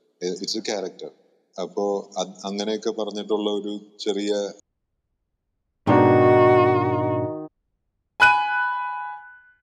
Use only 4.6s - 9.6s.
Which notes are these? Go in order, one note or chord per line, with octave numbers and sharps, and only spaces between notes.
G#2 B2 D#3 D4 D#4 F#4
G#5 B5 F#6 D#7